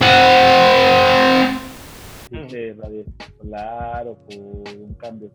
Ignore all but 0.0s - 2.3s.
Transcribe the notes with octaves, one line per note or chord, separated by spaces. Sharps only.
C4 F#5